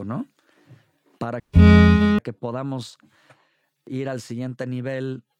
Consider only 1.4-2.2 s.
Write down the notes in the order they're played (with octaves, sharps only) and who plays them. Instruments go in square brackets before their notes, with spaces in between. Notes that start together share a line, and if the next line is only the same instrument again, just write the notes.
[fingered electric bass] F2 [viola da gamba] G#3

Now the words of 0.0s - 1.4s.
¿no? Para